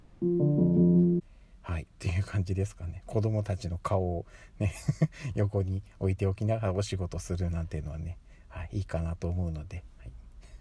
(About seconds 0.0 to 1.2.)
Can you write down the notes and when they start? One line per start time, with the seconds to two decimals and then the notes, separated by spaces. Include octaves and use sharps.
0.22 F3
0.39 D3
0.58 F2
0.76 F2
0.94 F3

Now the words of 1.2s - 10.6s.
はい。っていう感じですかね。子供たちの顔をね横に置いておきながらお仕事するなんていうのはね、はい、いいかなと思うので、はい、